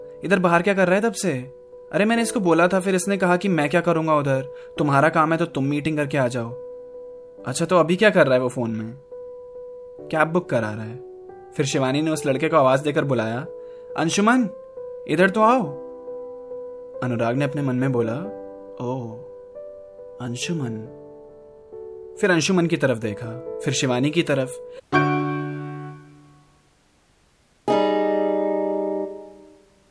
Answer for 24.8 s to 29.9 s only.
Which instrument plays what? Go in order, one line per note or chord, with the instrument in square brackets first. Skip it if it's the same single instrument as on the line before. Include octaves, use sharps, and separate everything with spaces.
[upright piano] D3 F#4 C#6 G6 D7
[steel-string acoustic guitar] G3 D#4 G#4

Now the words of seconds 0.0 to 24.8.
इधर बाहर क्या कर रहा है तब से? अरे मैंने इसको बोला था, फिर इसने कहा कि मैं क्या करूँगा उधर? तुम्हारा काम है तो तुम मीटिंग करके आ जाओ। अच्छा तो अभी क्या कर रहा है वो फ़ोन में? कैब बुक करा रहा है। फिर शिवानी ने उस लड़के को आवाज़ देकर बुलाया, अंशुमन, इधर तो आओ। अनुराग ने अपने मन में बोला, ओ, अंशुमन। फिर अंशुमन की तरफ़ देखा, फिर शिवानी की तरफ़,